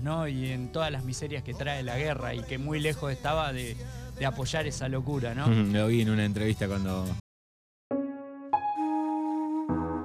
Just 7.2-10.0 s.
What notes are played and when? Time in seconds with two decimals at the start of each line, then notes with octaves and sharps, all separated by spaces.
7.91 C#4
8.53 G#5
8.76 D#4
9.69 E2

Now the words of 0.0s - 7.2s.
¿no? Y en todas las miserias que trae la guerra y que muy lejos estaba de, de apoyar esa locura, ¿no? Lo vi en una entrevista cuando